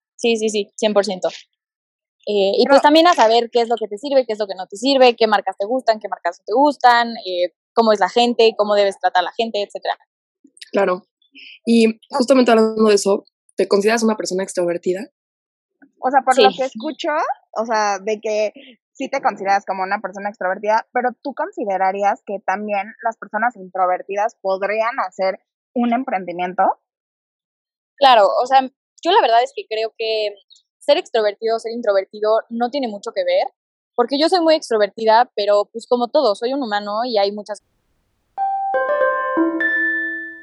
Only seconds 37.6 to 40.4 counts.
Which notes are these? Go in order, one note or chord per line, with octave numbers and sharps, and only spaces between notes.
G5
C5
D5
C5
E4
A6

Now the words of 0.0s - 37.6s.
sí, sí, sí, 100%. Eh, y pues también a saber qué es lo que te sirve, qué es lo que no te sirve, qué marcas te gustan, qué marcas no te gustan, eh, cómo es la gente, cómo debes tratar a la gente, etcétera. Claro. Y justamente hablando de eso, ¿te consideras una persona extrovertida? O sea, por lo que escucho, o sea, de que sí te consideras como una persona extrovertida, pero tú considerarías que también las personas introvertidas podrían hacer un emprendimiento? Claro, o sea, yo la verdad es que creo que ser extrovertido o ser introvertido no tiene mucho que ver, porque yo soy muy extrovertida, pero pues como todo, soy un humano y hay muchas